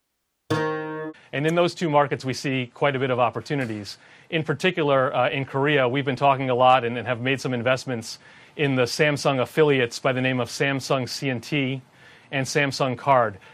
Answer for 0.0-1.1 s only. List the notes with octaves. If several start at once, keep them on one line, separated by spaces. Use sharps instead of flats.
D#3